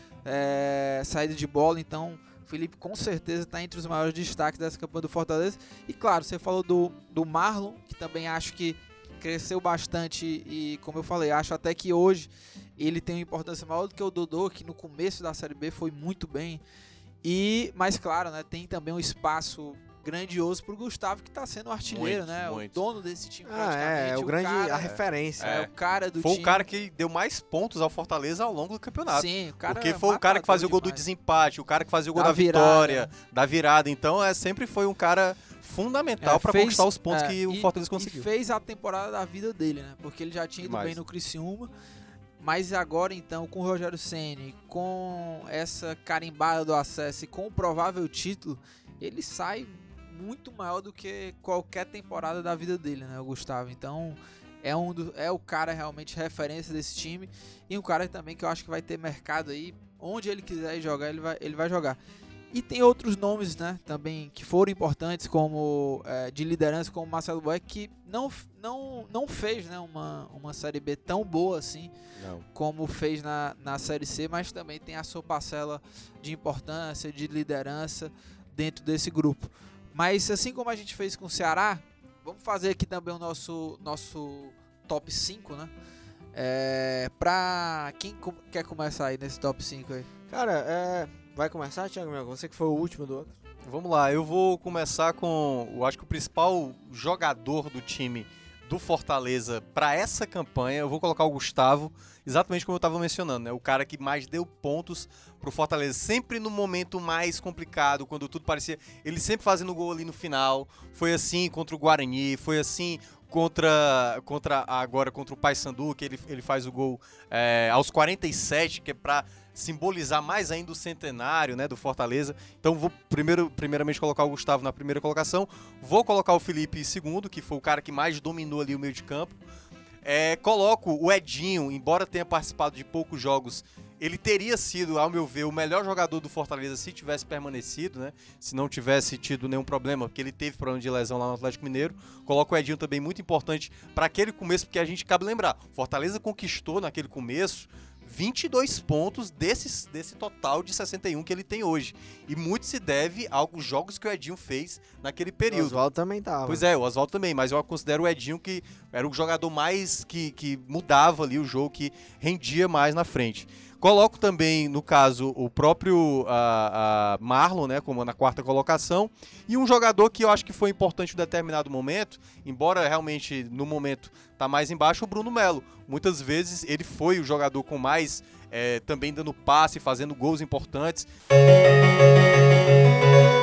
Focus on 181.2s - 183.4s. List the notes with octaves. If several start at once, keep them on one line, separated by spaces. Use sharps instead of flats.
C#3 C#5
F#3 C#4
C#3 D#5
F#3 C#4
C#3 C#5
F#3 C#4 D#5
C#3 C#5
F#3 C#4
C#3
B3
C#3 B4
C#5
B3
B4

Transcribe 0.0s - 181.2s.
é, saída de bola, então o Felipe com certeza está entre os maiores destaques dessa campanha do Fortaleza. E claro, você falou do, do Marlon, que também acho que cresceu bastante e, como eu falei, acho até que hoje ele tem uma importância maior do que o Dodô, que no começo da Série B foi muito bem. E, mas claro, né, tem também um espaço grandioso pro Gustavo, que tá sendo o artilheiro, Muito, né? muito. O dono desse time Ah, praticamente. é, o grande, cara, a referência. é, É. o cara do Foi time. o cara que deu mais pontos ao Fortaleza ao longo do campeonato. Sim, o cara Porque foi o cara que fazia o gol do demais. desempate, o cara que fazia o gol Da da, virada. vitória, da virada. Então, é sempre foi um cara fundamental É, pra fez- conquistar os pontos é, que o e- Fortaleza E conseguiu. fez a temporada da vida dele, né? Porque ele já tinha ido Demais. bem no Criciúma. Mas agora, então, com o Rogério Ceni, com essa carimbada do acesso e com o provável título, ele sai muito maior do que qualquer temporada da vida dele, né, Gustavo? Então, é, um do- é o cara realmente referência desse time e um cara também que eu acho que vai ter mercado aí. Onde ele quiser jogar, ele vai, ele vai jogar. E tem outros nomes, né, também que foram importantes, como é, de liderança, como Marcelo Boeck, que não, não, não fez né, uma, uma Série B tão boa assim Não. como fez na, na Série C, mas também tem a sua parcela de importância, de liderança dentro desse grupo. Mas assim como a gente fez com o Ceará, vamos fazer aqui também o nosso, nosso top 5, né? É, pra quem quer começar aí nesse top 5 aí? Cara, é, vai começar, Thiago Mel? Você que foi o último do outro. Vamos lá, eu vou começar com. Eu acho que o principal jogador do time do Fortaleza para essa campanha, eu vou colocar o Gustavo, exatamente como eu estava mencionando, né? O cara que mais deu pontos pro Fortaleza, sempre no momento mais complicado, quando tudo parecia, ele sempre fazendo gol ali no final. Foi assim contra o Guarani, foi assim contra contra agora contra o Paysandu, que ele, ele faz o gol é, aos 47, que é para simbolizar mais ainda o centenário, né, do Fortaleza. Então vou primeiro, primeiramente colocar o Gustavo na primeira colocação, vou colocar o Felipe em segundo, que foi o cara que mais dominou ali o meio de campo. É, coloco o Edinho, embora tenha participado de poucos jogos, ele teria sido, ao meu ver, o melhor jogador do Fortaleza se tivesse permanecido, né? Se não tivesse tido nenhum problema, porque ele teve problema de lesão lá no Atlético Mineiro. Coloca o Edinho também muito importante para aquele começo, porque a gente cabe lembrar, Fortaleza conquistou naquele começo 22 pontos desses, desse total de 61 que ele tem hoje. E muito se deve aos jogos que o Edinho fez naquele O período. Oswaldo também tava. Pois é, o Oswaldo também, mas eu considero o Edinho que era o jogador mais que, que mudava ali o jogo, que rendia mais na frente. Coloco também, no caso, o próprio ah, ah, Marlon, né, como na quarta colocação, e um jogador que eu acho que foi importante em determinado momento, embora realmente no momento tá mais embaixo, o Bruno Melo. Muitas vezes ele foi o jogador com mais é, também dando passe, fazendo gols importantes.